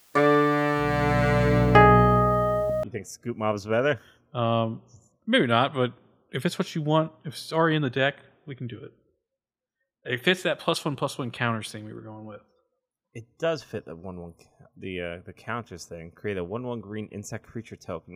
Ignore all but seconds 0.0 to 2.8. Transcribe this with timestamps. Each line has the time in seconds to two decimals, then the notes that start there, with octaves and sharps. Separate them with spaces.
0.15 D3 D5
0.79 B1
1.75 G#4 D#5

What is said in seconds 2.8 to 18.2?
You think Scute Mob is better? Um, maybe not, but if it's what you want, if it's already in the deck, we can do it. It fits that plus one plus one counters thing we were going with. It does fit the one one the uh, the counters thing. Create a one one green insect creature token.